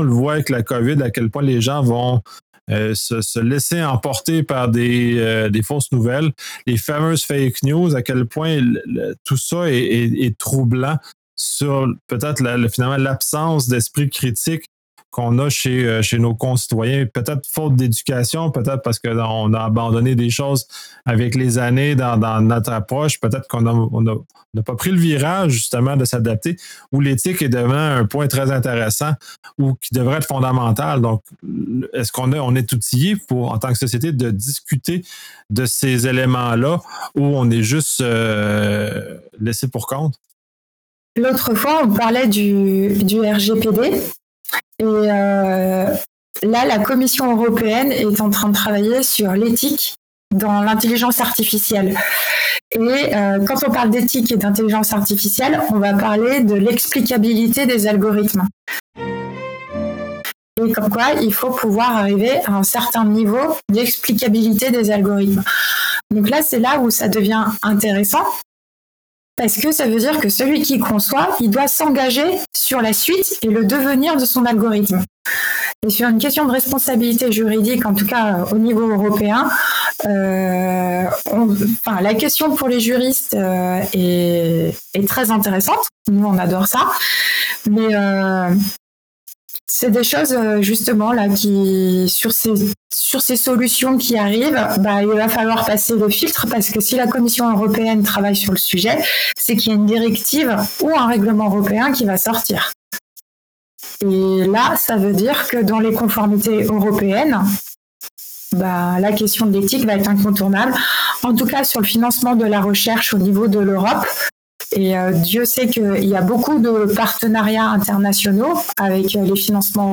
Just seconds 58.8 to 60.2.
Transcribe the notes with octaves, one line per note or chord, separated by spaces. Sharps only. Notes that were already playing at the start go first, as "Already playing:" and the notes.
F2 C3 G3 C4 A#4
C5
F2 D3 A3 C4 D5